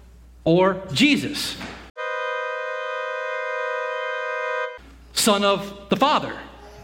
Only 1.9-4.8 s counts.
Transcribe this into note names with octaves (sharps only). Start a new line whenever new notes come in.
B4 C5 D#5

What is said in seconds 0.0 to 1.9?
or Jesus,